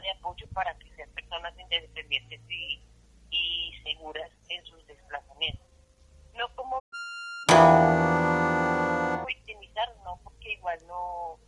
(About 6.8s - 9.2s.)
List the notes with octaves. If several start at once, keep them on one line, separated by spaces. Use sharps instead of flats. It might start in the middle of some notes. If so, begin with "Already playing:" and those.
F6
E2 E3 F3 A#3 B3 D4 F#4 G4